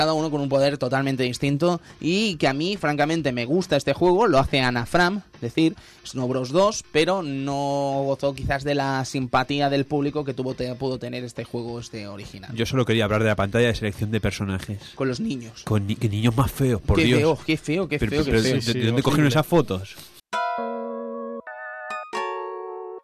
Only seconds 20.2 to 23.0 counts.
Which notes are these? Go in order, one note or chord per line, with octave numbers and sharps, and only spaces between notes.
B4 E5 F5
A#3 C#5
D#5 F#5 A5
D#6
F#4 A4 A#4 C#5 A5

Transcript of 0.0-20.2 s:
Cada uno con un poder totalmente distinto y que a mí, francamente, me gusta este juego, lo hace Ana Fram, es decir, Snow Bros 2, pero no gozó quizás de la simpatía del público que tuvo te- pudo tener este juego, este original. Yo solo quería hablar de la pantalla de selección de personajes. Con los niños. Con ni- niños más feos, por qué Dios. feo, qué feo, qué feo, pero qué feo. ¿de- sí, ¿De dónde cogieron esas fotos?